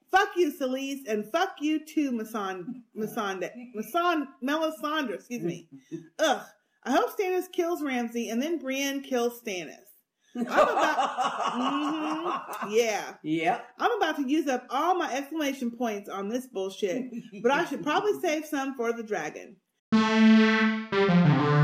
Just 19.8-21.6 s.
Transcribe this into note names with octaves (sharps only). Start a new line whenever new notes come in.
A3
G3
F3
D3
C3
D3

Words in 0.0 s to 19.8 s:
Fuck you, Celeste, and fuck you too, Mason, Masonda, Mason, Melisandre, excuse me. Ugh. I hope Stannis kills Ramsay and then Brienne kills Stannis. I'm about, Mhm. yeah. Yep. I'm about to use up all my exclamation points on this bullshit, but I should probably save some for the dragon.